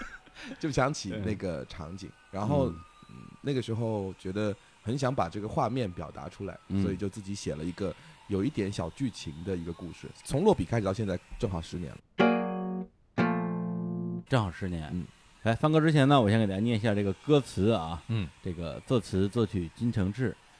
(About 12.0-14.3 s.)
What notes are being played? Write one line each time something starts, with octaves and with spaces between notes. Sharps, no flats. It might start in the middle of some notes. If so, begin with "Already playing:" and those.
F#3 A#3 F#4 G#4 D5
A#2 F3 A3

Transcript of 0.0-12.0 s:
就想起那个场景。然后、嗯嗯那个时候觉得很想把这个画面表达出来，嗯所以就自己写了一个有一点小剧情的一个故事。从落笔开始到现在，正好十年了。